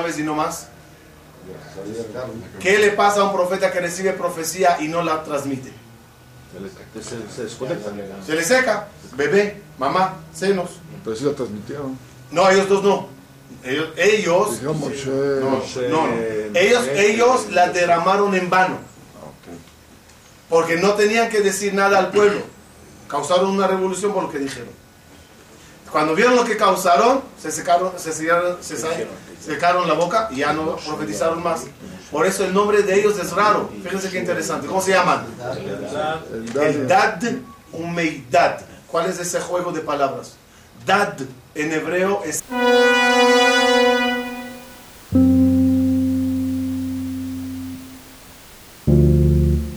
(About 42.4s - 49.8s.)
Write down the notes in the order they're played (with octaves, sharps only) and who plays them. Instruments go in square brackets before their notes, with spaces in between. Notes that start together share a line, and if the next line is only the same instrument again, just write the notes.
[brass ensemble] B3 C4 B4
[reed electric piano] F#2 C4
[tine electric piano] D2 F3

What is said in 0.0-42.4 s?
vez y no más? ¿Qué le pasa a un profeta que recibe profecía y no la transmite? Se, se desconecta. Se le seca, bebé, mamá, senos. Pero sí la transmitieron. No, ellos dos no. Ellos, ellos, no, Moshe, no, no. Moshe, ellos, ellos la derramaron en vano. Porque no tenían que decir nada al pueblo. Causaron una revolución por lo que dijeron. Cuando vieron lo que causaron, se secaron, se secaron, se secaron la boca y ya no profetizaron más. Por eso el nombre de ellos es raro. Fíjense qué interesante. ¿Cómo se llaman? El dad, un meidad. ¿Cuál es ese juego de palabras? Dad en hebreo es